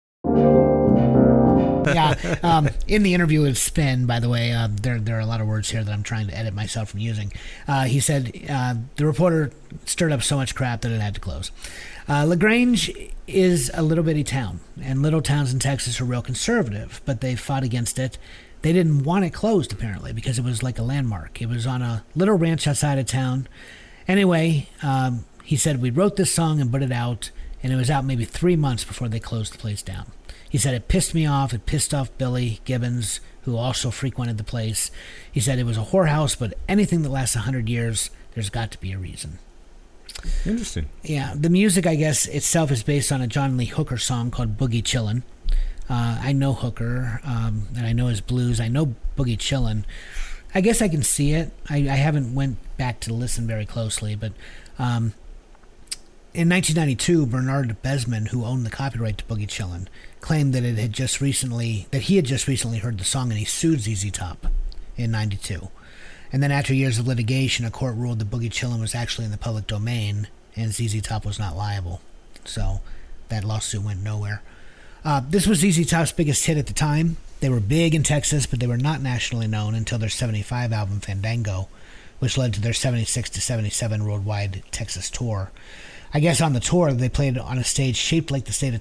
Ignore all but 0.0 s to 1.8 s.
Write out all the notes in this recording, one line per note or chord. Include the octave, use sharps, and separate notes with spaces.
D2 D3 G3 A#3 F4
G4
C5
D2 D3 G3 A#3
C2 C3 G3 A#3
C2 C3 G3 A#3
G4
F2 D3 G3 F4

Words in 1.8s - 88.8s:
yeah. Um, in the interview with Spin, by the way, uh, there there are a lot of words here that I'm trying to edit myself from using. Uh, he said uh, the reporter stirred up so much crap that it had to close. Uh, Lagrange is a little bitty town, and little towns in Texas are real conservative, but they fought against it. They didn't want it closed apparently because it was like a landmark. It was on a little ranch outside of town. Anyway, um, he said we wrote this song and put it out, and it was out maybe three months before they closed the place down. He said it pissed me off. It pissed off Billy Gibbons, who also frequented the place. He said it was a whorehouse, but anything that lasts a hundred years, there's got to be a reason. Interesting. Yeah, the music, I guess, itself is based on a John Lee Hooker song called Boogie Chillin'. Uh, I know Hooker, um, and I know his blues. I know Boogie Chillin'. I guess I can see it. I, I haven't went back to listen very closely, but um, in 1992, Bernard Besman, who owned the copyright to Boogie Chillin', claimed that it had just recently that he had just recently heard the song and he sued ZZ Top in '92. And then after years of litigation, a court ruled that Boogie Chillin' was actually in the public domain and ZZ Top was not liable. So that lawsuit went nowhere. Uh, this was ZZ Top's biggest hit at the time. They were big in Texas, but they were not nationally known until their 75 album Fandango, which led to their 76 to 77 worldwide Texas tour. I guess on the tour, they played on a stage shaped like the state of